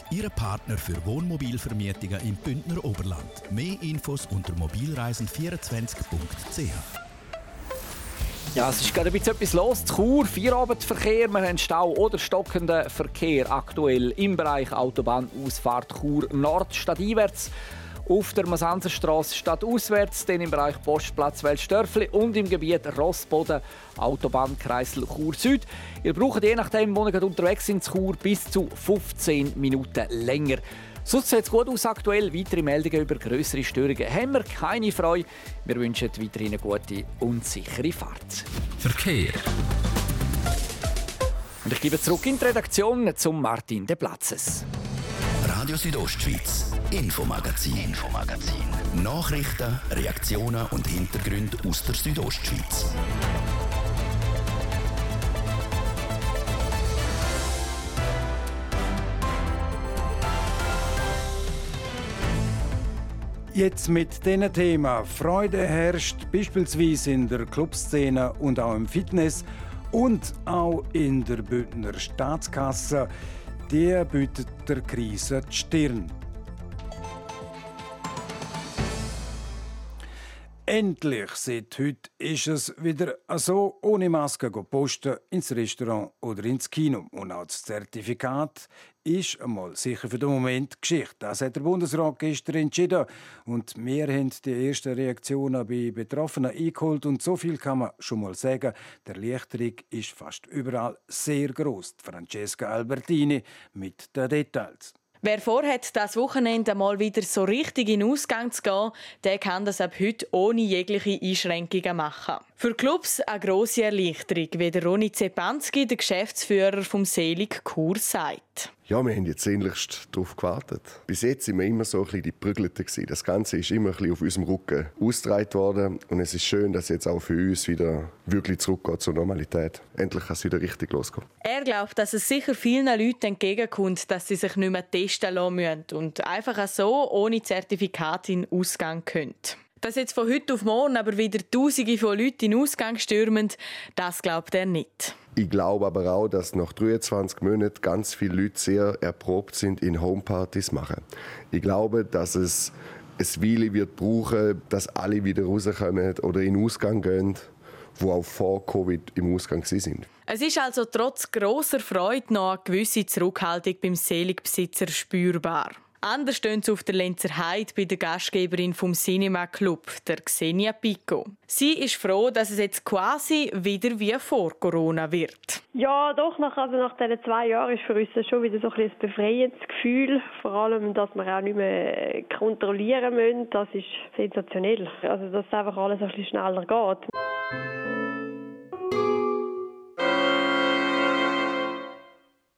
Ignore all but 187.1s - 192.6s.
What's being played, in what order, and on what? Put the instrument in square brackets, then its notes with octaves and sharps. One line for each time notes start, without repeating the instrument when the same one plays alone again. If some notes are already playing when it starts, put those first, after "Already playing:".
[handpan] G#4 E5 [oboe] C5
[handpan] C3 C4 [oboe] A4
[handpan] A3 C#4 B4
[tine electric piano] F#4
[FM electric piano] B3 D6 [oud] G#4
[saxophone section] A2 F3 C#4 C5